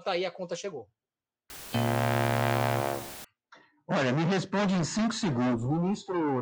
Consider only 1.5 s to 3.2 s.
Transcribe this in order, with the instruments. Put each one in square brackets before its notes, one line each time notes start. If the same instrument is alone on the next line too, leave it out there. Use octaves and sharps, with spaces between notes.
[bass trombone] C#2 [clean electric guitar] A#2